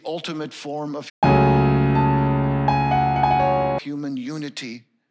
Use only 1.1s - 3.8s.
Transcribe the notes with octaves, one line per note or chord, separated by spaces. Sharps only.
C#2 C#3 F#3 A3 G#5
A5
G#5
F#5
F#5
G#5
F#5
C#5